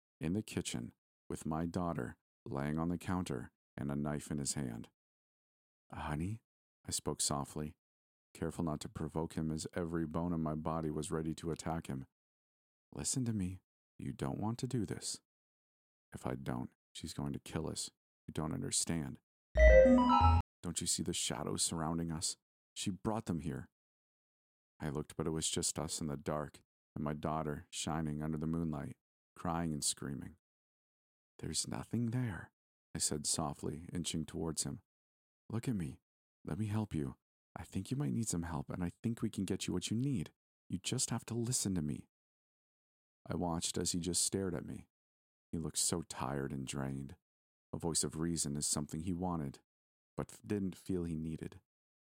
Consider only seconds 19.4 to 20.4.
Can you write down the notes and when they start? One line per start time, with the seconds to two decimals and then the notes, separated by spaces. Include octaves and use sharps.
19.55 A#1 D#5 B6
19.70 C5
19.85 B3
19.98 B5
20.09 G#5 A#5 E6
20.21 E2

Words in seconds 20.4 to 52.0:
Don't you see the shadows surrounding us? She brought them here. I looked, but it was just us in the dark, and my daughter shining under the moonlight, crying and screaming. There's nothing there, I said softly, inching towards him. Look at me. Let me help you. I think you might need some help, and I think we can get you what you need. You just have to listen to me. I watched as he just stared at me. He looked so tired and drained. A voice of reason is something he wanted, but didn't feel he needed.